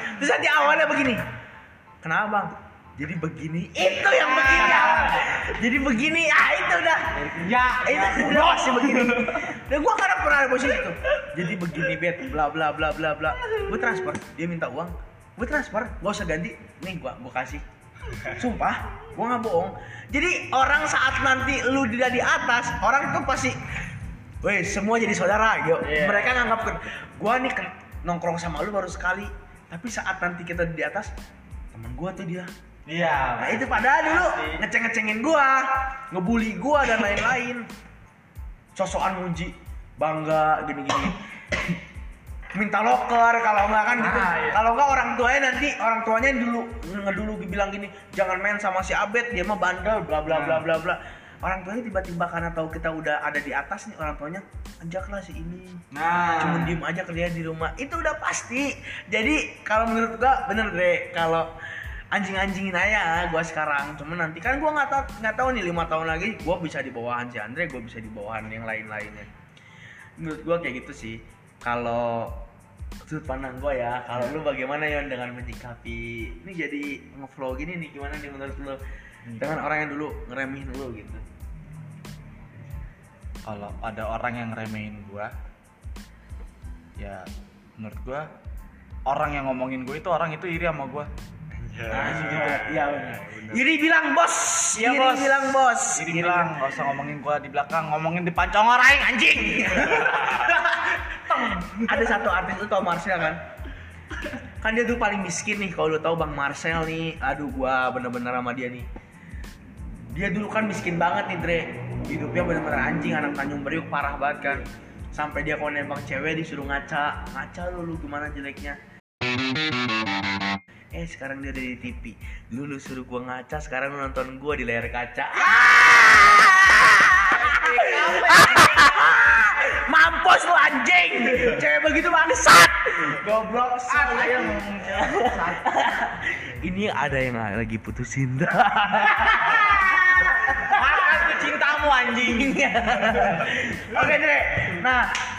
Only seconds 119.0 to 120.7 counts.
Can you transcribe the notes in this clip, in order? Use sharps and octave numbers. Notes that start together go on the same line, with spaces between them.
B2
C3
D#3
B2
A2
G2
G2
G2